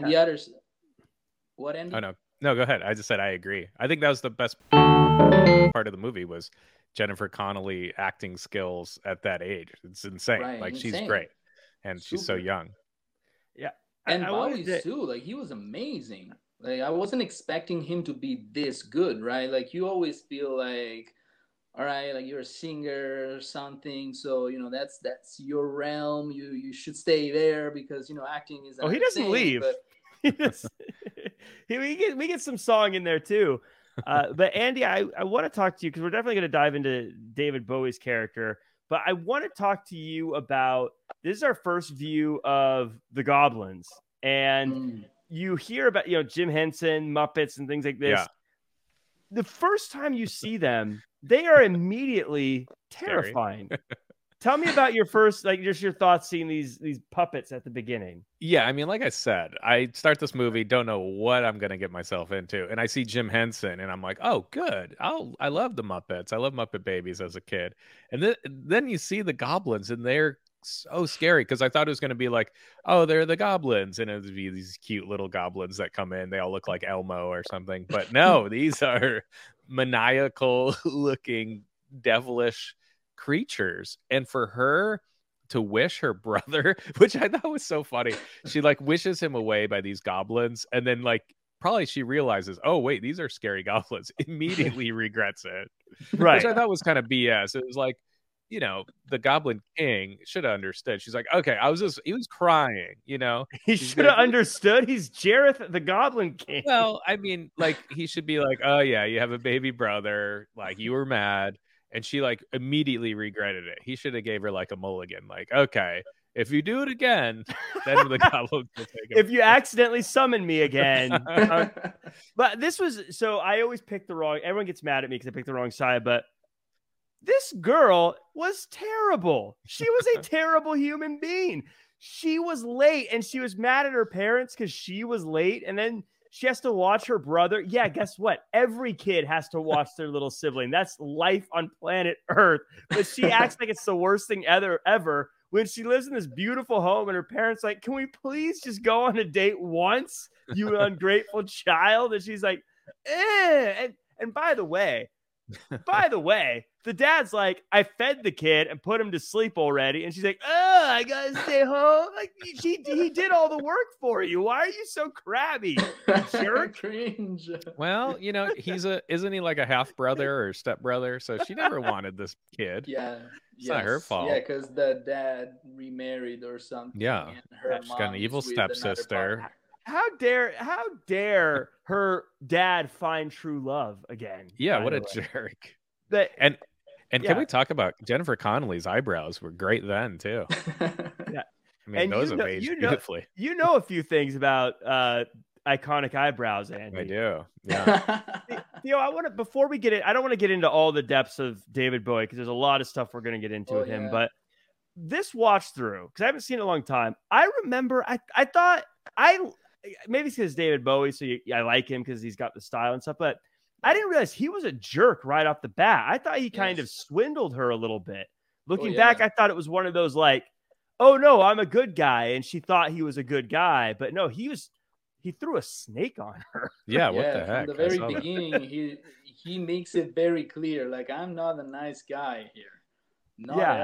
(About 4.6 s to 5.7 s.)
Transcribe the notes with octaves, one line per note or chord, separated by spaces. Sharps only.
D#2 D3 F#4 A4
F3 G#3 D4
F#3 G3 A6
F3 C7